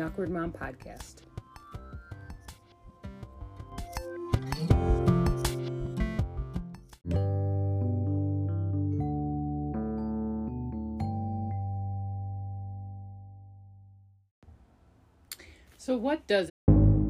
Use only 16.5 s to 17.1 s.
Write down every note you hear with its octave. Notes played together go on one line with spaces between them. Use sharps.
G#1